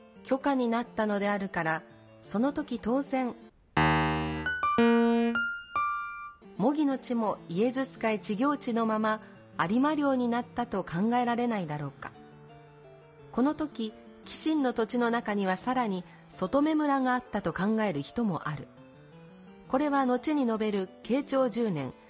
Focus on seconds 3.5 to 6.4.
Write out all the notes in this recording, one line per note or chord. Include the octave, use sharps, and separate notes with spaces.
D#2
F#6
D6
A#3
F6
D6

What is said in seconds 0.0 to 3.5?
許可になったのであるからその時当然